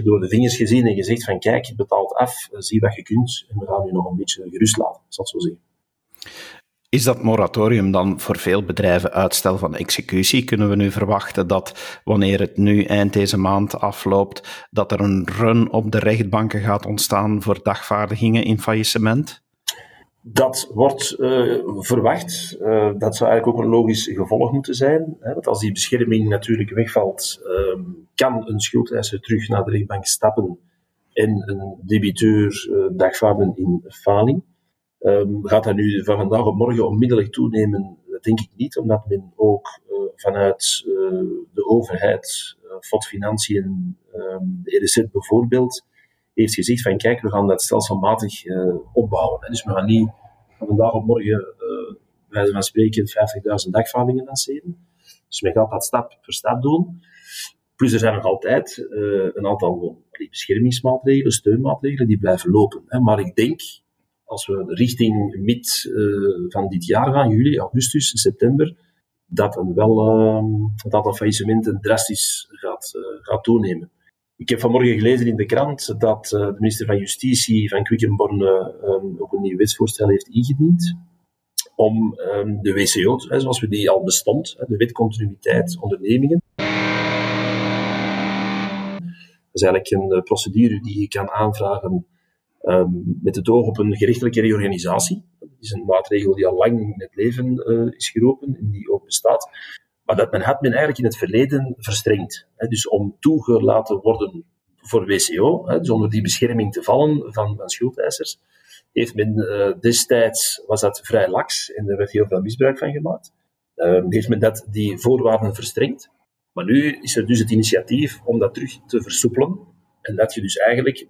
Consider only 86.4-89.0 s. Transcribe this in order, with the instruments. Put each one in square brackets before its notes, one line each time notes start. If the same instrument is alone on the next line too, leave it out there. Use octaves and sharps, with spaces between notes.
[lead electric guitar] G3 D#4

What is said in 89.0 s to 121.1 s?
dat is eigenlijk een procedure die je kan aanvragen um, met het oog op een gerechtelijke reorganisatie. Is een maatregel die al lang in het leven uh, is geroepen en die ook bestaat. Maar dat men had men eigenlijk in het verleden verstrengd. Dus om toegelaten worden voor WCO, hè, dus onder die bescherming te vallen van, van schuldeisers, heeft men uh, destijds, was dat vrij lax en er werd heel veel misbruik van gemaakt, uh, heeft men dat, die voorwaarden verstrengd. Maar nu is er dus het initiatief om dat terug te versoepelen en dat je dus eigenlijk